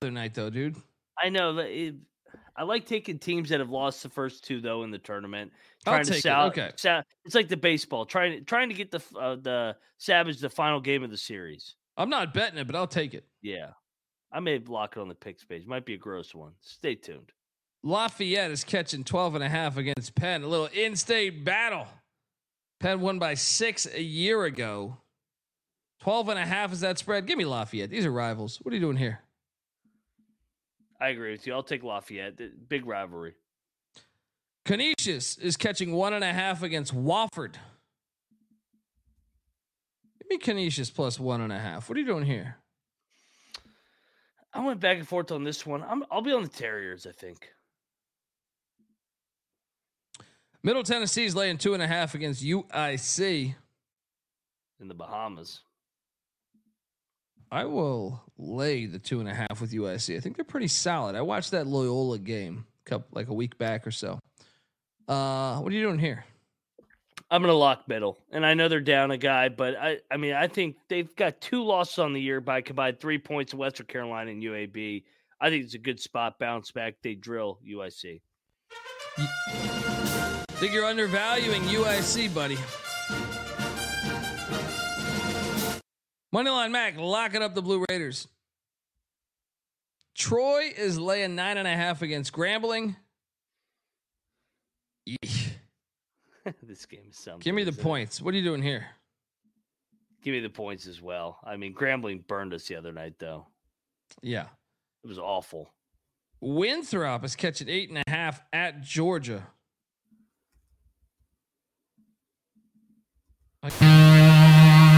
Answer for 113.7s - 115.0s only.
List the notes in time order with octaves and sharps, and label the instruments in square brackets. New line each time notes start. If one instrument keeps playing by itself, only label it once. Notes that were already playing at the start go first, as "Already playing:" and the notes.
[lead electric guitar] D#3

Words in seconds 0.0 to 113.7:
other night, though, dude. I know it, I like taking teams that have lost the first two though in the tournament. I'll Trying to take it, okay. sal- it's like the baseball trying trying to get the uh, the Savage the final game of the series. I'm not betting it, but I'll take it. Yeah, I may block it on the picks page. Might be a gross one. Stay tuned. Lafayette is catching 12 and a half against Penn. A little in-state battle. Penn won by six a year ago. 12 and a half is that spread. Give me Lafayette. These are rivals. What are you doing here? I agree with you. I'll take Lafayette. The- Big rivalry. Canisius is catching one and a half against Wofford. Give me Canisius plus one and a half. What are you doing here? I went back and forth on this one. I'm, I'll be on the Terriers. I think. Middle Tennessee is laying two and a half against UIC. in the Bahamas. I will lay the two and a half with UIC. I think they're pretty solid. I watched that Loyola game couple, like a week back or so. Uh, what are you doing here? I'm gonna lock middle, and I know they're down a guy, but I, I mean, I think they've got two losses on the year by combined three points in Western Carolina and UAB. I think it's a good spot bounce back. They drill UIC. Think you're undervaluing UIC, buddy. Moneyline Mac locking up the Blue Raiders. Troy is laying nine and a half against Grambling. This game is something. Give me the it? points. What are you doing here? Give me the points as well. I mean, Grambling burned us the other night, though. Yeah. It was awful. Winthrop is catching eight and a half at Georgia. I